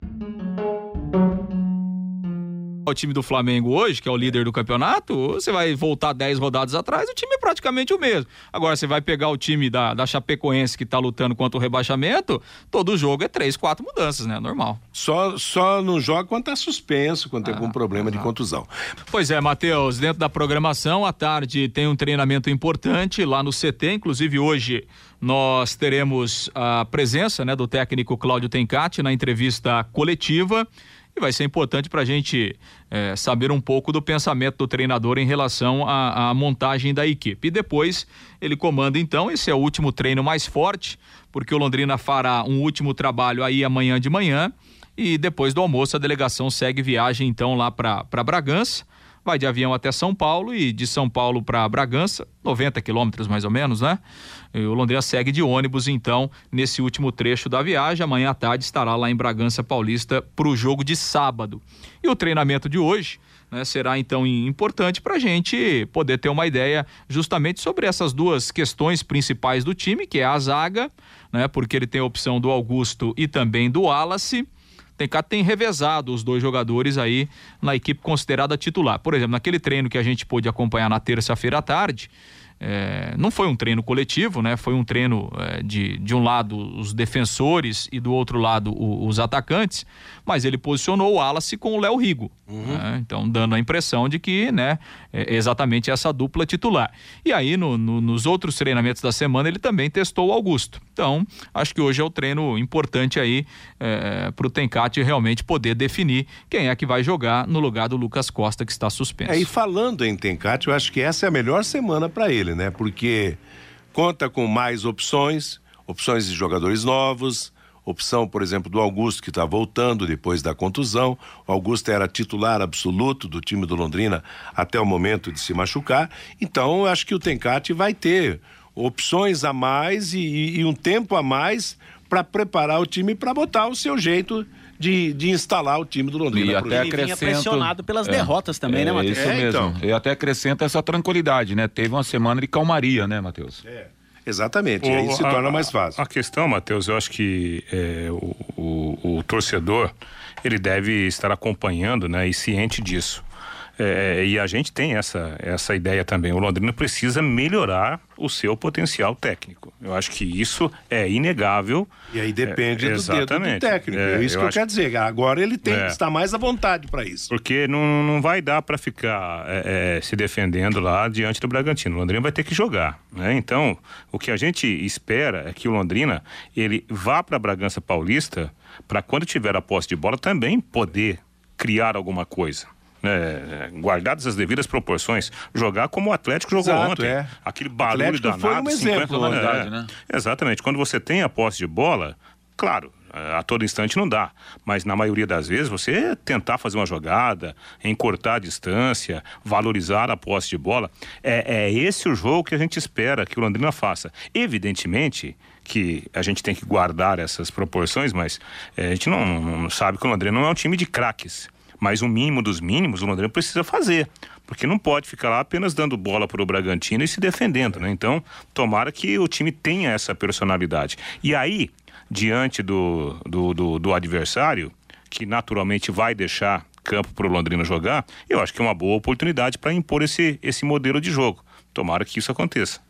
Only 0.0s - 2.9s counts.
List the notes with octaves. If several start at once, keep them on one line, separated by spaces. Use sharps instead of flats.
A3
G#3
F#3
G#3
D3
F#3
G3
F#3
F3